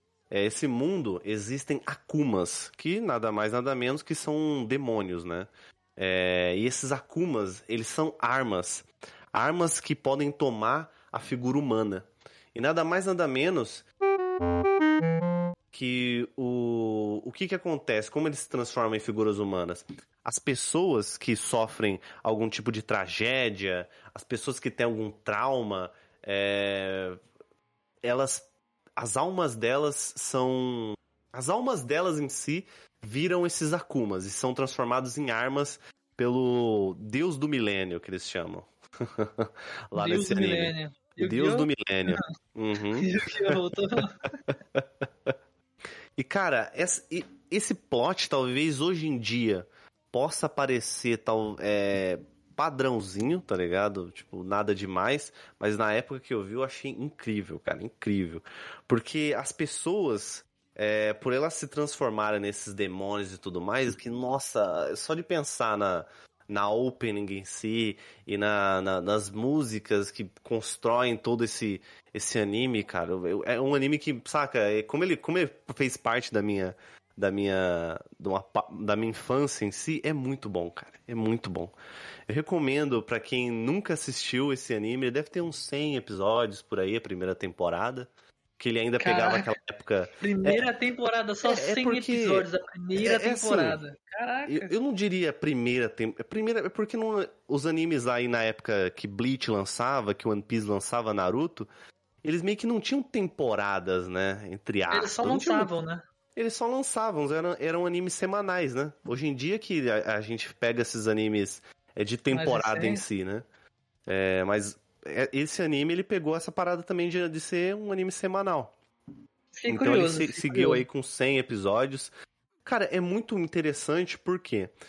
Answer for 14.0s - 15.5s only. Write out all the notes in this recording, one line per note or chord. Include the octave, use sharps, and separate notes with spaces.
G4
F#4
F2
G4
D#4
E3
F3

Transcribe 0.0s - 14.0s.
é, esse mundo existem akumas, que nada mais nada menos que são demônios, né? É, e esses akumas, eles são armas. Armas que podem tomar a figura humana. E nada mais nada menos